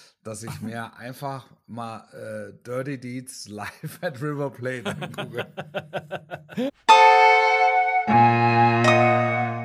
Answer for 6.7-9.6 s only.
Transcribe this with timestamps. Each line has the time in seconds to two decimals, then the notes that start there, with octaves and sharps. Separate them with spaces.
6.89 A4 C5 F#5 A5 D#6
8.08 A#2 G#5
8.84 D#5 F#5 D#6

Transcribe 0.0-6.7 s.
dass ich mir einfach mal äh, Dirty Deeds live at River Plate angucke.